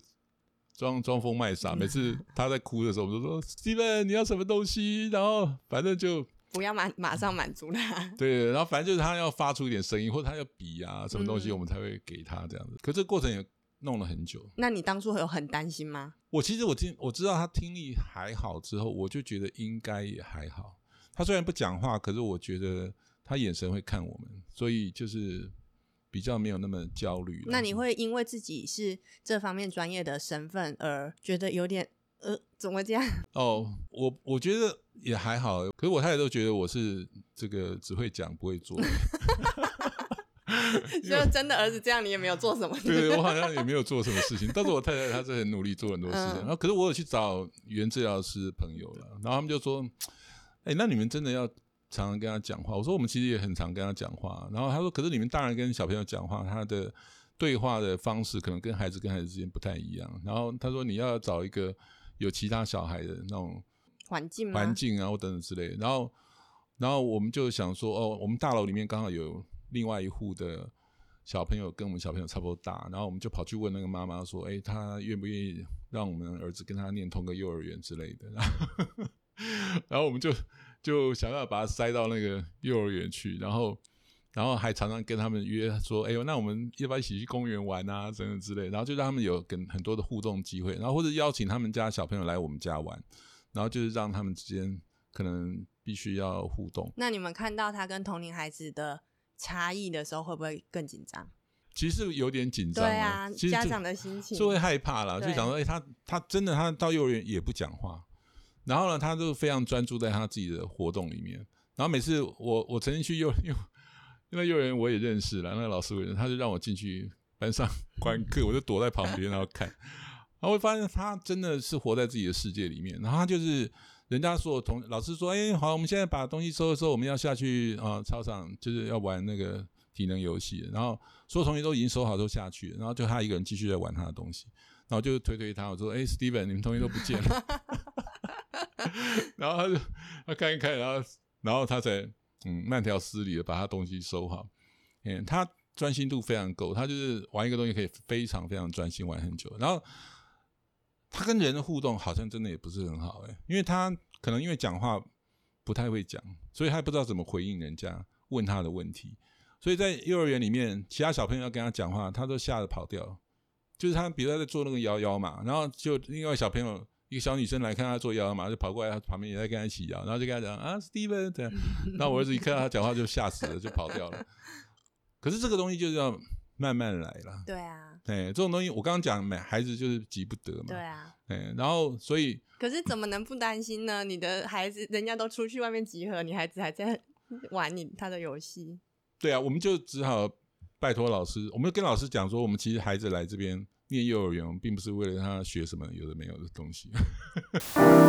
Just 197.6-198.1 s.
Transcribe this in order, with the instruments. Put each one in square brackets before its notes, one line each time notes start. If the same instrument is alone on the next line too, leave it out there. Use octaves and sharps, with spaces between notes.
[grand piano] C3 E3 G3 A#3 D4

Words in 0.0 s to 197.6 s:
装装疯卖傻，每次他在哭的时候，我们就说：“Steven，你要什么东西？”然后反正就不要马马上满足他。对，然后反正就是他要发出一点声音，或者他要比啊什么东西，我们才会给他这样子。嗯、可这个过程也弄了很久。那你当初有很担心吗？我其实我听我知道他听力还好之后，我就觉得应该也还好。他虽然不讲话，可是我觉得他眼神会看我们，所以就是。比较没有那么焦虑。那你会因为自己是这方面专业的身份而觉得有点呃，怎么这样？哦，我我觉得也还好。可是我太太都觉得我是这个只会讲不会做。就真的儿子这样，你也没有做什么。对，对，我好像也没有做什么事情。但是我太太她是很努力做很多事情。嗯、然后可是我有去找语言治疗师朋友了，然后他们就说：“哎，那你们真的要？”常常跟他讲话，我说我们其实也很常跟他讲话。然后他说：“可是你们大人跟小朋友讲话，他的对话的方式可能跟孩子跟孩子之间不太一样。”然后他说：“你要找一个有其他小孩的那种环境环境啊，或等等之类的。”然后，然后我们就想说：“哦，我们大楼里面刚好有另外一户的小朋友跟我们小朋友差不多大。”然后我们就跑去问那个妈妈说：“哎，他愿不愿意让我们儿子跟他念同个幼儿园之类的？”然后，然后我们就。就想要把他塞到那个幼儿园去，然后，然后还常常跟他们约说：“哎呦，那我们要不要一起去公园玩啊？等等之类。”然后就让他们有跟很多的互动机会，然后或者邀请他们家小朋友来我们家玩，然后就是让他们之间可能必须要互动。那你们看到他跟同龄孩子的差异的时候，会不会更紧张？其实有点紧张。对啊，家长的心情就会害怕啦，就想说：“哎，他他真的他到幼儿园也不讲话。”然后呢，他就非常专注在他自己的活动里面。然后每次我我曾经去幼 幼因为幼儿园我也认识了那个老师，我认识，他就让我进去班上观课，我就躲在旁边然后看。然后会发现他真的是活在自己的世界里面。然后他就是人家说同老师说，哎，好，我们现在把东西收一收，我们要下去啊、操场，就是要玩那个体能游戏。然后所有同学都已经收好都下去了，然后就他一个人继续在玩他的东西。然后就推推他，我说，哎，Steven，你们同学都不见了。然后他就他看一看，然后然后他才嗯慢条斯理的把他东西收好。嗯，他专心度非常够，他就是玩一个东西可以非常非常专心玩很久。然后他跟人的互动好像真的也不是很好诶，因为他可能因为讲话不太会讲，所以他不知道怎么回应人家问他的问题。所以在幼儿园里面，其他小朋友要跟他讲话，他都吓得跑掉。就是他比如他在做那个摇摇嘛，然后就另外小朋友一个小女生来看他做摇摇马，就跑过来他旁边也在跟他一起摇，然后就跟他讲啊，Steven，这样，然后我儿子一看到他讲话就吓死了，就跑掉了。可是这个东西就是要慢慢来了。对啊。哎，这种东西我刚刚讲，买孩子就是急不得嘛。对啊。哎，然后所以。可是怎么能不担心呢？你的孩子人家都出去外面集合，你孩子还在玩你他的游戏。对啊，我们就只好拜托老师，我们跟老师讲说，我们其实孩子来这边念幼儿园，并不是为了让他学什么有的没有的东西。